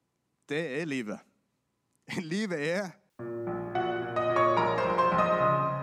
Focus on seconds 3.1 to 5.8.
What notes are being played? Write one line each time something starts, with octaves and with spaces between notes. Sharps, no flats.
A#2
A#1
A#2 F#4 F#5
A#2
D#5 D#6
A#2
C#5 C#6
A#1 A#4 A#5
C5 C6
A#1
C5 C6
A#1
D#5 D#6
C#3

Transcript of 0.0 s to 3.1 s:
det er livet. Livet er